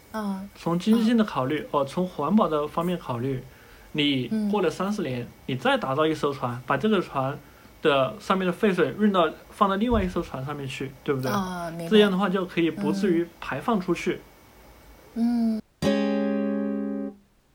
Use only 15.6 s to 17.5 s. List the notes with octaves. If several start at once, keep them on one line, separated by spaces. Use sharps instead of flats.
G#3 C#4 G4 C#5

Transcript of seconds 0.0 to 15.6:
嗯。从经济性的考虑，哦，从环保的方面考虑，你过了三十年，你再打造一艘船，把这个船的上面的废水运到放到另外一艘船上面去，对不对？啊，这样的话就可以不至于排放出去。嗯。